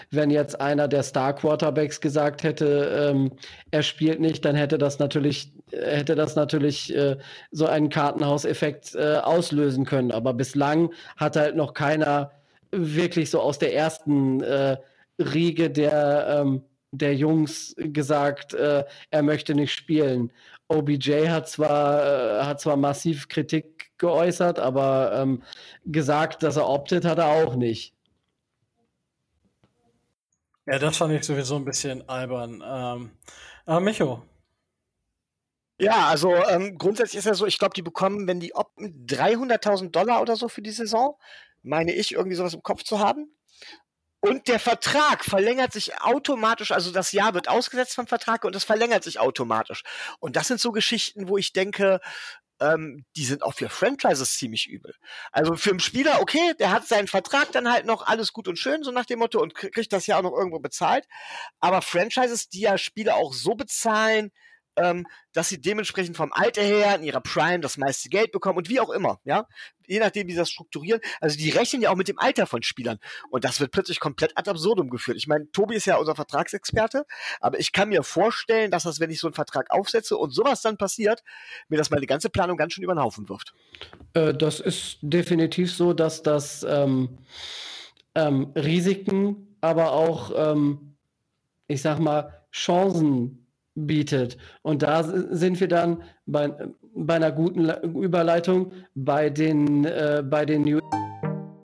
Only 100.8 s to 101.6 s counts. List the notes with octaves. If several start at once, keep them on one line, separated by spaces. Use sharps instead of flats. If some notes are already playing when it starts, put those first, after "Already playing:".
Already playing: D#3 G3 A#5
G#2 G5 A5
D#3 G3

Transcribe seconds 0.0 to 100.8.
wenn jetzt einer der Star Quarterbacks gesagt hätte, ähm, er spielt nicht, dann hätte das natürlich, hätte das natürlich äh, so einen Kartenhauseffekt äh, auslösen können. Aber bislang hat halt noch keiner wirklich so aus der ersten äh, Riege der, ähm, der Jungs gesagt, äh, er möchte nicht spielen. OBJ hat zwar, äh, hat zwar massiv Kritik geäußert, aber ähm, gesagt, dass er optet, hat er auch nicht. Ja, das fand ich sowieso ein bisschen albern. Ähm, aber Micho. Ja, also ähm, grundsätzlich ist ja so, ich glaube, die bekommen, wenn die opten, 300.000 Dollar oder so für die Saison meine ich, irgendwie sowas im Kopf zu haben. Und der Vertrag verlängert sich automatisch, also das Jahr wird ausgesetzt vom Vertrag und es verlängert sich automatisch. Und das sind so Geschichten, wo ich denke, ähm, die sind auch für Franchises ziemlich übel. Also für einen Spieler, okay, der hat seinen Vertrag dann halt noch alles gut und schön, so nach dem Motto, und kriegt das ja auch noch irgendwo bezahlt. Aber Franchises, die ja Spieler auch so bezahlen, ähm, dass sie dementsprechend vom Alter her in ihrer Prime das meiste Geld bekommen und wie auch immer, ja, je nachdem, wie sie das strukturieren. Also die rechnen ja auch mit dem Alter von Spielern und das wird plötzlich komplett ad absurdum geführt. Ich meine, Tobi ist ja unser Vertragsexperte, aber ich kann mir vorstellen, dass das, wenn ich so einen Vertrag aufsetze und sowas dann passiert, mir das meine ganze Planung ganz schön über den Haufen wirft. Äh, das ist definitiv so, dass das ähm, ähm, Risiken, aber auch, ähm, ich sag mal, Chancen bietet. Und da sind wir dann bei, bei einer guten Überleitung bei den, äh, bei den New